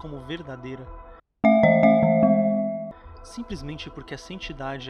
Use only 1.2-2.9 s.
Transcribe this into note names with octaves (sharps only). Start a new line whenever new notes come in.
A3 E5
E3 D#5
A3 E5
E3
G#3